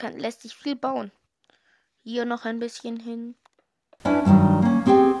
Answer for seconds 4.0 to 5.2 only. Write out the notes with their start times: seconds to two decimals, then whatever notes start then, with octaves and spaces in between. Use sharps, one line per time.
4.05 C#4 D4 E4 B4 D5
4.25 G2 B2 D3 D#3 F#3
4.62 A#3 C#4
4.86 B3 C4 G4 G#4 G5